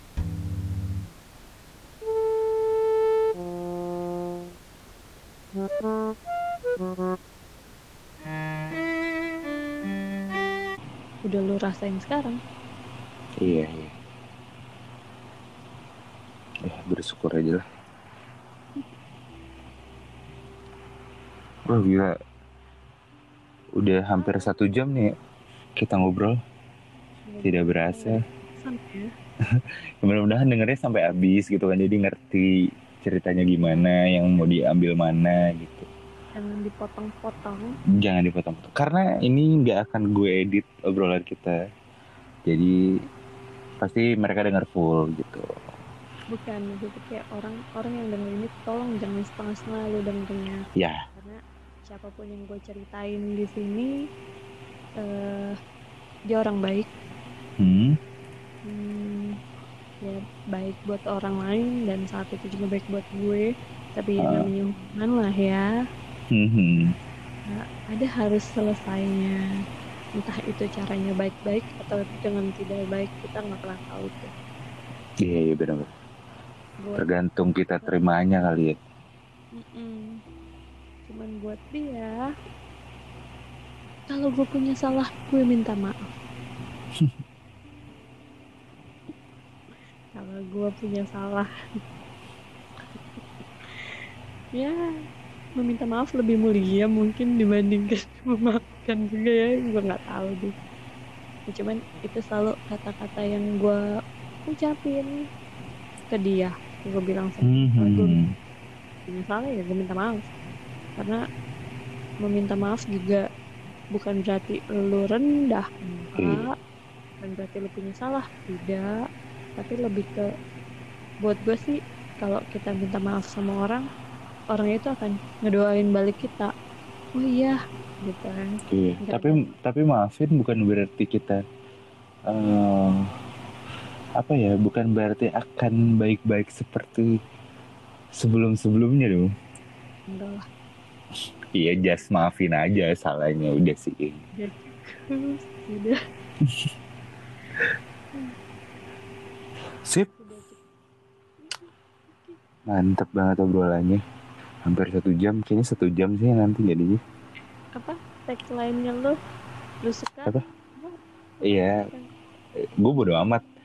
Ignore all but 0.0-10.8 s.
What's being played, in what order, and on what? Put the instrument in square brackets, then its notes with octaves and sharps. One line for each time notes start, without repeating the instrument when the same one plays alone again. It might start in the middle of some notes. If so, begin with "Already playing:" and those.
[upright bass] E2 G2
[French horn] A4
F3
[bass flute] G3
D5
A3
F5
B4
F#3
F#3
[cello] D#3
E4
D4
G3
G4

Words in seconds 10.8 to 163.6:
udah lu rasain sekarang Iya, iya. Ya, bersyukur aja lah. Wah, gila. Udah hampir satu jam nih kita ngobrol. Tidak berasa. Ya Mudah-mudahan dengernya sampai habis gitu kan. Jadi ngerti ceritanya gimana, yang mau diambil mana gitu. jangan dipotong-potong Jangan dipotong-potong. Karena ini nggak akan gue edit obrolan kita. Jadi pasti mereka denger full gitu. bukan gitu kayak orang orang yang denger ini tolong jangan setengah-setengah lu dengernya Ya, karena siapa pun yang gue ceritain di sini eh dia orang baik hmm, Hmm, ya baik buat orang lain dan saat itu juga baik buat gue tapi Ah. namanya hubungan lah ya Mhm. Nah, ada harus selesainya entah itu caranya baik-baik atau dengan tidak baik kita nggak pernah tahu tuh Iya iya benar. buat Tergantung kita terimanya kali ya. Mm-mm. cuman buat dia kalau gue punya salah gue minta maaf kalau gue punya salah. Ya meminta maaf lebih mulia mungkin dibandingkan memaafkan juga ya gue nggak tahu deh. Ya, cuman itu selalu kata-kata yang gue ucapin ke dia. Gue bilang sama kalau gue Mhm. punya salah ya gue minta maaf. Karena meminta maaf juga bukan berarti lu rendah enggak bukan berarti lu punya salah tidak tapi lebih ke buat gue sih kalau kita minta maaf sama orang orang itu akan ngedoain balik kita oh iya gitu kan Iya. Tapi tapi maafin bukan berarti kita eh apa ya? Bukan berarti akan baik-baik seperti sebelum-sebelumnya dong. enggak lah Iya, just maafin aja salahnya udah sih. udah cukup. mantep banget obrolannya. Hampir satu jam, kayaknya satu jam sih nanti jadinya. apa tagline-nya lu lu suka Apa? Iya, gue bodo amat.